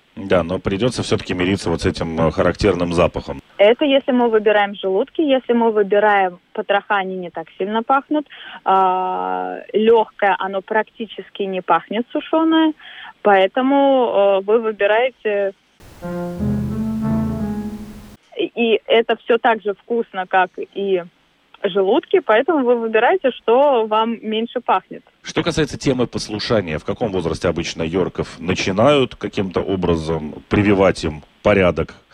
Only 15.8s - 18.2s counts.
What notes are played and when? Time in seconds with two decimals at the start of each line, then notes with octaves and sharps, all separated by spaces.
16.02 F3
16.37 E2 C3 G#3
16.70 A3
17.04 E2 C#3 A3
17.38 G#3